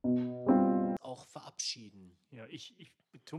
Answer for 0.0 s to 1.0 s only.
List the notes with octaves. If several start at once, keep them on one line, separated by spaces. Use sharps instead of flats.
B2
G3 C4 F4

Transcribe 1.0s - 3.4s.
auch verabschieden. Ja, ich, ich tue